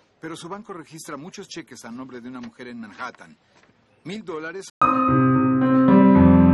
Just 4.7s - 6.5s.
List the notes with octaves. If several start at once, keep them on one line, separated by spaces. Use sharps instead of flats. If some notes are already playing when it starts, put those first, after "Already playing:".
C4 D#6
C3
C3
C4
G3
F2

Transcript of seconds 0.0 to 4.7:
Pero su banco registra muchos cheques a nombre de una mujer en Manhattan. Mil dólares